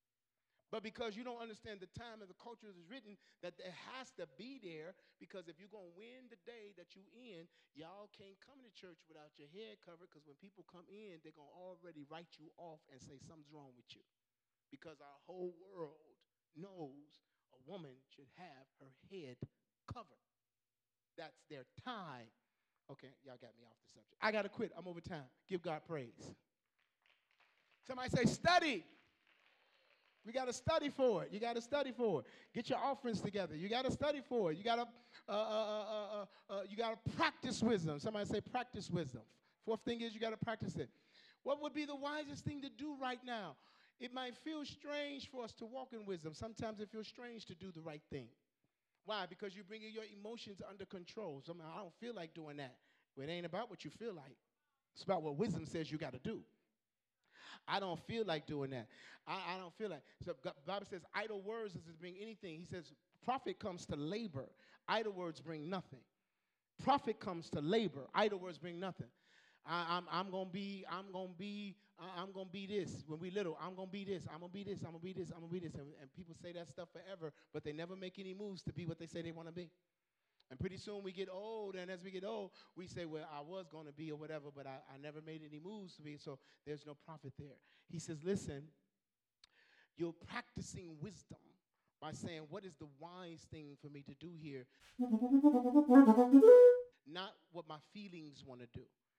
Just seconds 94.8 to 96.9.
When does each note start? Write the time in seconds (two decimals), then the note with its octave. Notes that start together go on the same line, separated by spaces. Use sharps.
94.99 B3
95.09 A3
95.20 B3
95.30 C#4
95.42 D4
95.52 B3
95.63 B3
95.73 D4
95.88 B3
95.95 C#4
96.05 A3
96.16 B3
96.32 C#4
96.41 A4
96.48 B4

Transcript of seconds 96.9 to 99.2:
Not what my feelings want to do.